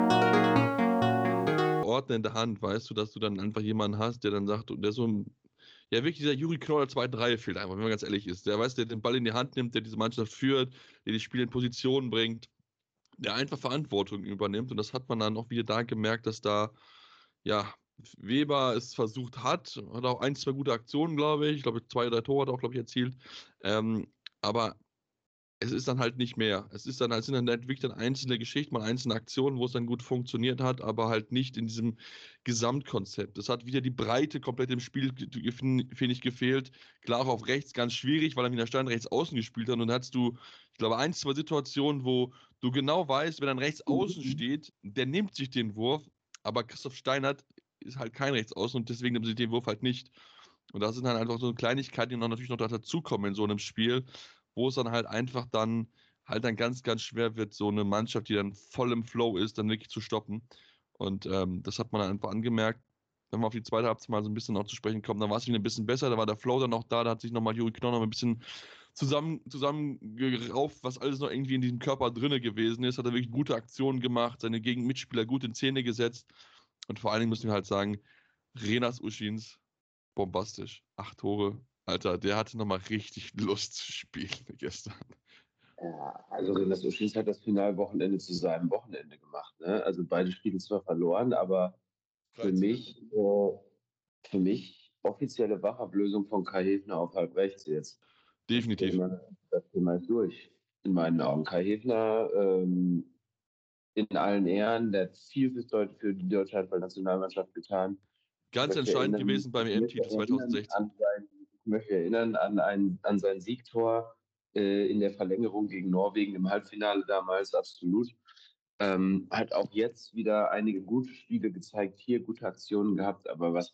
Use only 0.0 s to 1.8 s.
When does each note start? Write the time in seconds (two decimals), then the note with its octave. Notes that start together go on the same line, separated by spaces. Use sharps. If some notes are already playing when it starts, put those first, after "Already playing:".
Already playing: F#3 A#3 D#4
0.10 A#2 F#4
0.22 A#4
0.33 A#3 G#4
0.37 F#3
0.44 F#4
0.56 A#2 C#4
0.78 F#3 A#3
1.02 A#2 F#4
1.25 F#3 A#3
1.47 D#3 G#4
1.58 F#4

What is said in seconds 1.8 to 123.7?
Ordner in der Hand, weißt du, dass du dann einfach jemanden hast, der dann sagt, der so ja, wirklich dieser Juri Knoll der zweiten Reihe fehlt einfach, wenn man ganz ehrlich ist. Der weiß, der den Ball in die Hand nimmt, der diese Mannschaft führt, der die Spiele in Position bringt der einfach Verantwortung übernimmt. Und das hat man dann auch wieder da gemerkt, dass da, ja, Weber es versucht hat, hat auch ein, zwei gute Aktionen, glaube ich. Ich glaube, zwei, drei Tore hat auch, glaube ich, erzielt. Ähm, aber es ist dann halt nicht mehr. Es ist dann, es sind dann wirklich dann einzelne Geschichten, mal einzelne Aktionen, wo es dann gut funktioniert hat, aber halt nicht in diesem Gesamtkonzept. Es hat wieder die Breite komplett im Spiel, finde ich, gefehlt. Klar, auch auf rechts ganz schwierig, weil er mit der Stein rechts außen gespielt hat. Und dann hast du, ich glaube, ein, zwei Situationen, wo du genau weißt, wenn dann rechts außen mhm. steht, der nimmt sich den Wurf, aber Christoph Steinert ist halt kein rechts außen und deswegen nimmt sich den Wurf halt nicht. Und das sind dann einfach so Kleinigkeiten, die noch natürlich noch dazukommen in so einem Spiel wo es dann halt einfach dann halt dann ganz, ganz schwer wird, so eine Mannschaft, die dann voll im Flow ist, dann wirklich zu stoppen. Und ähm, das hat man einfach angemerkt. wenn wir auf die zweite Halbzeit mal so ein bisschen noch zu sprechen kommen, dann war es wieder ein bisschen besser. Da war der Flow dann noch da, da hat sich nochmal Juri Knorr noch ein bisschen zusammen, zusammengerauft, was alles noch irgendwie in diesem Körper drinne gewesen ist. Hat er wirklich gute Aktionen gemacht, seine Gegenmitspieler gut in Szene gesetzt. Und vor allen Dingen müssen wir halt sagen, Renas Uschins, bombastisch. Acht Tore. Alter, der hatte nochmal richtig Lust zu spielen gestern. Ja, also Renas Uschins hat das Finalwochenende zu seinem Wochenende gemacht. Ne? Also beide Spiele zwar verloren, aber für mich, äh, für mich offizielle Wachablösung von Kai Hefner auf halb rechts jetzt. Definitiv. Das Thema ist durch, in meinen Augen. Kai Hefner ähm, in allen Ehren, der hat viel für die deutsche Handballnationalmannschaft getan. Ganz entscheidend erinnern, gewesen beim EM-Titel 2016. Sein, ich möchte erinnern an, ein, an sein Siegtor äh, in der Verlängerung gegen Norwegen im Halbfinale damals, absolut. Ähm, hat auch jetzt wieder einige gute Spiele gezeigt, hier gute Aktionen gehabt, aber was